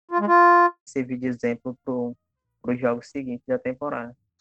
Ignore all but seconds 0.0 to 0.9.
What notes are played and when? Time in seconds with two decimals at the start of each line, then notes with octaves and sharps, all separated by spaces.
0.11 F4
0.19 G#3
0.28 F4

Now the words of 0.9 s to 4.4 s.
servir de exemplo para os jogos seguintes da temporada.